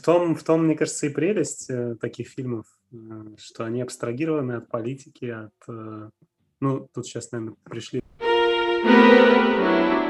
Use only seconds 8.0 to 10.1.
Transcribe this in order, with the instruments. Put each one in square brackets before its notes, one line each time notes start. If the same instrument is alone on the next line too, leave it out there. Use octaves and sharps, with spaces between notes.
[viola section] F4 A#4
A3 B3 C4 G4 A#4 B4
F#3 D4 E4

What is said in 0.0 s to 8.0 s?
том, в том, мне кажется, и прелесть э, таких фильмов, э, что они абстрагированы от политики, от... Э, ну, тут сейчас, наверное, пришли